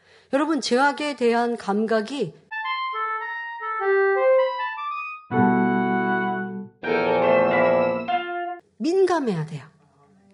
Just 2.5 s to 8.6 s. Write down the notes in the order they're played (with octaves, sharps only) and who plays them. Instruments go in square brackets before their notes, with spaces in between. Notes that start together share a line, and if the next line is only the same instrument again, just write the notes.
[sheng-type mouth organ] A5
C6
A4
A#5
A4
G4
C5
B5
A5
D6
D#6
[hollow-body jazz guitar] B2 [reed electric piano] G3 A4 [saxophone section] E4 F#4 F#5
[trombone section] E2 A#2 F3 [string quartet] A4 A#4 G#5 [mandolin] G5
[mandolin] A3 C5 [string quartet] E6
[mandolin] A#3 E4
F4